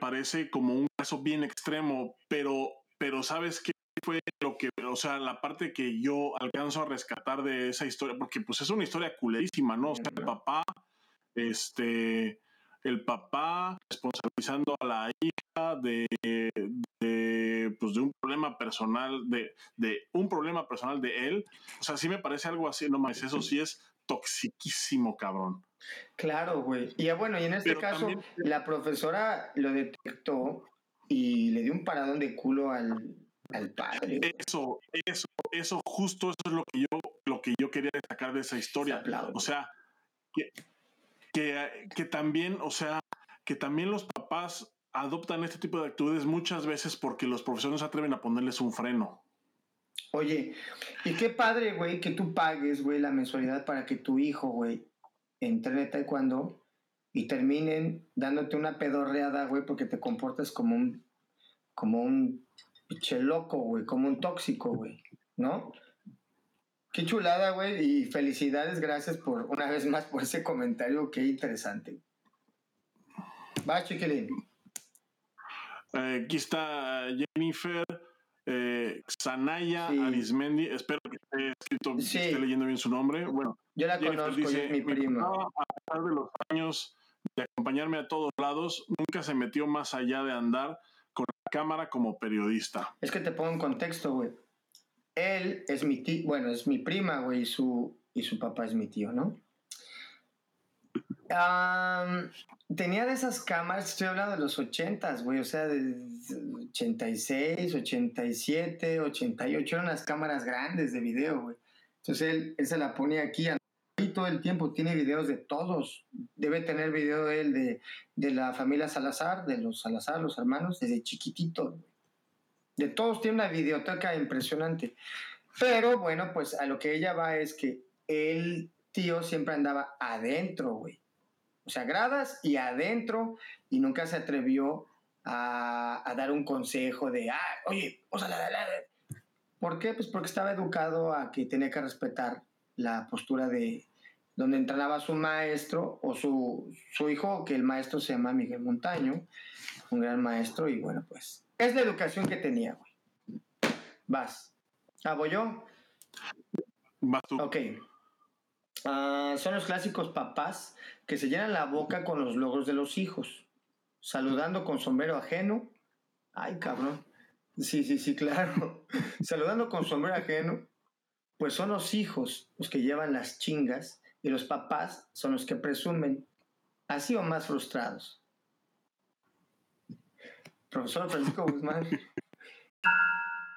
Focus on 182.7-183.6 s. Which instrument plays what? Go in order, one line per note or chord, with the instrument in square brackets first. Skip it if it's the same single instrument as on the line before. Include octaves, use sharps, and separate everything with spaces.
[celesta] A#5 F6 F#6 G#6 E7 F7